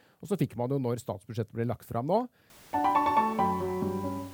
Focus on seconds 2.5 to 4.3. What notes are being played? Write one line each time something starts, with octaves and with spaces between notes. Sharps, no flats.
D4 F#5 A5
G5 B5
D4 A5 C#6
A5 C#6
A3 A5 C#6
F#2 G5 B5
F#3
G2
C#4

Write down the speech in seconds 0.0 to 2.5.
Og så fikk man jo, når statsbudsjettet ble lagt fram nå,